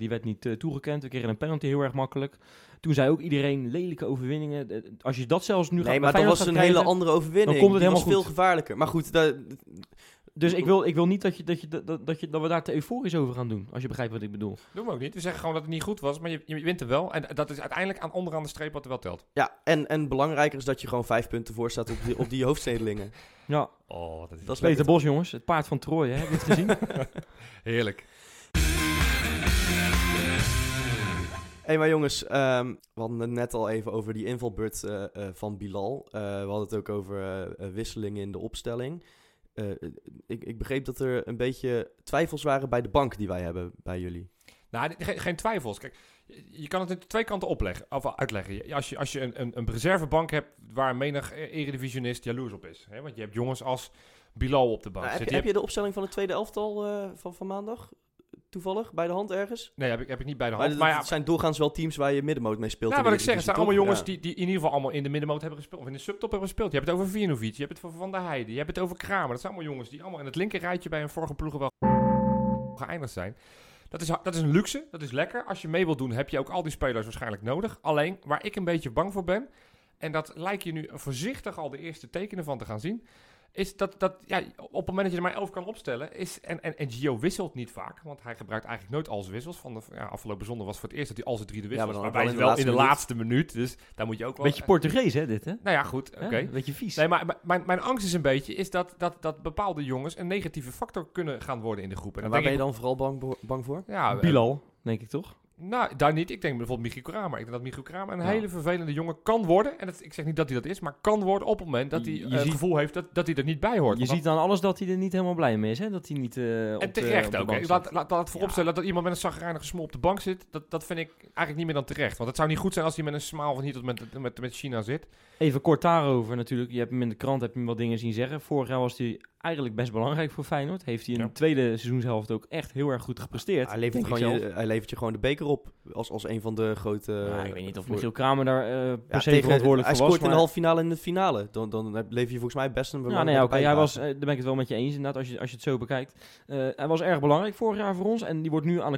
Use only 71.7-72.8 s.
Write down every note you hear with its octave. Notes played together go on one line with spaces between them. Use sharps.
C#2 C3 G3 A3 C5 A5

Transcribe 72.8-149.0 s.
geëindigd zijn. Dat is, dat is een luxe, dat is lekker. Als je mee wilt doen, heb je ook al die spelers waarschijnlijk nodig. Alleen, waar ik een beetje bang voor ben, en dat lijkt je nu voorzichtig al de eerste tekenen van te gaan zien, is dat, dat ja, op het moment dat je er maar elf kan opstellen, is, en, en, en Gio wisselt niet vaak, want hij gebruikt eigenlijk nooit al zijn wissels. Van de, ja, afgelopen zondag was voor het eerst dat hij al zijn drie de Ja, maar wissels, wel ze in de wel in de laatste minuut, dus daar moet je ook wel... Beetje Portugees hè dit hè? Nou ja, goed, oké. Beetje vies. Nee, maar maar mijn, mijn angst is een beetje is dat, dat, dat bepaalde jongens een negatieve factor kunnen gaan worden in de groep. En waar ben je dan vooral bang, bang voor? ja, Bilal, denk ik toch? Nou, daar niet. Ik denk bijvoorbeeld Michiel Kramer. Ik denk dat Michiel Kramer een Ja. hele vervelende jongen kan worden. En dat, ik zeg niet dat hij dat is, maar kan worden op het moment dat hij Je- je eh, het ziet- gevoel heeft dat, dat hij er niet bij hoort. Je Want ziet aan alles dat hij er niet helemaal blij mee is. Hè? Dat hij niet eh op En de- terecht op de ook. bank hè. zit. Laat, laat, vooropstellen dat iemand met een zagrijnige smol op de bank zit. Dat, dat vind ik eigenlijk niet meer dan terecht. Want het zou niet goed zijn als hij met een smaal van hier tot met, met, met China zit. Even kort daarover natuurlijk. Je hebt hem in de krant heb je hem wat dingen zien zeggen. Vorig jaar was hij eigenlijk best belangrijk voor Feyenoord. Heeft hij in Ja. de tweede seizoenshelft ook echt heel erg goed gepresteerd. Hij levert, gewoon je, hij levert je gewoon de beker op als, als een van de grote... Ja, ik weet niet of voor- Michiel Kramer daar eh, per Ja, se tegen- verantwoordelijk hij voor was. scoort in de halve finale en de finale. Dan, dan heb- lever je volgens mij best een Ja, belangrijke nee, oké. Hij was, eh, daar ben ik het wel met je eens inderdaad, als je, als je het zo bekijkt. Eh, hij was erg belangrijk vorig jaar voor ons en die wordt nu aan de